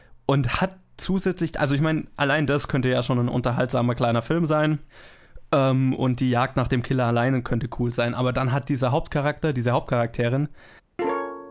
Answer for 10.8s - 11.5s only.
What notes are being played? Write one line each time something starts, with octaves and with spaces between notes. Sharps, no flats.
C#4 F4 A4 A#4 C#5